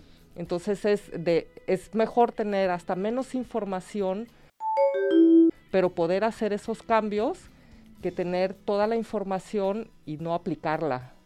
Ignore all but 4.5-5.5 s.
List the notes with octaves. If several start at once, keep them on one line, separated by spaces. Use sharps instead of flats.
A5
C#5
G4
E4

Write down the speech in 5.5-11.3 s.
pero poder hacer esos cambios que tener toda la información y no aplicarla.